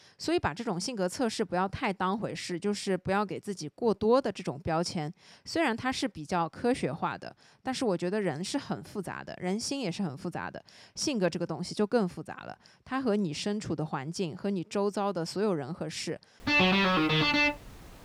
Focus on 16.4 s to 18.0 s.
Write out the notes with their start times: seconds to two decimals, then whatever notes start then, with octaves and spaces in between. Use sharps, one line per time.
16.48 D4
16.60 F#3
16.73 G3
16.85 F#3
16.97 D#3
17.09 D#3
17.22 D4
17.34 D4